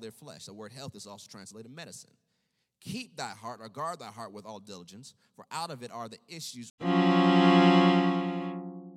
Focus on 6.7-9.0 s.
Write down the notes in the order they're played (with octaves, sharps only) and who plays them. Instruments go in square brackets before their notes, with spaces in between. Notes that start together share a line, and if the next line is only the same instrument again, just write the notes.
[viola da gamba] F3 F#3 C#4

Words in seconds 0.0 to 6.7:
their flesh. The word health is also translated medicine. Keep thy heart, or guard thy heart with all diligence, for out of it are the issues